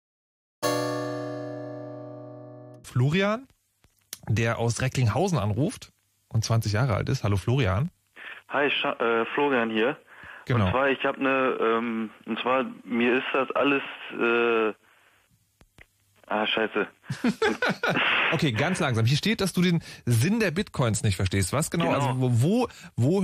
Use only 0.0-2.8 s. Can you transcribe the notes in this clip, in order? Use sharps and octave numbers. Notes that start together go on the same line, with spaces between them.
B2 D4 C#5 F5